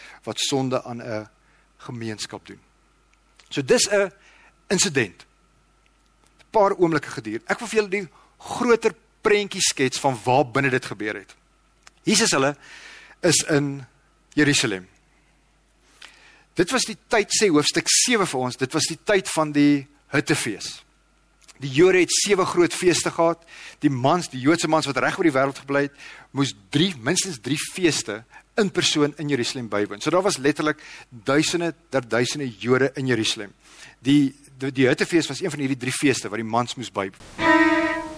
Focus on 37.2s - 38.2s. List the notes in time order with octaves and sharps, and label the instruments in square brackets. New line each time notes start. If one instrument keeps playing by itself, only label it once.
[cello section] D#4 E4